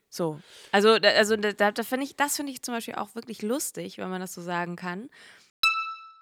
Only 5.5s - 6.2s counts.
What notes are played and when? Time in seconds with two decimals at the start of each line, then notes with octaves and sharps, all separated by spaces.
5.63 E6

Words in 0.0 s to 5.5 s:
So. Also, also da, da finde ich, das finde ich zum Beispiel auch wirklich lustig, wenn man das so sagen kann